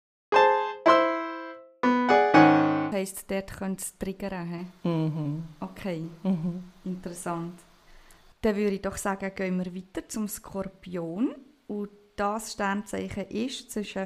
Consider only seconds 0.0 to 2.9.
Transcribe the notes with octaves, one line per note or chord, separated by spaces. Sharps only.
G#4 C5 A5
E4 C5 C6 E6
B3
G#4 D5 F#5
G#2 D#3 C#4 F#5 G#5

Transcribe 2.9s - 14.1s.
heisst, dort könnte es triggern? Mhm. Okay, mhm. interessant. Dann würde ich doch sagen, gehen wir weiter zum Skorpion. Und das Sternzeichen ist zwischen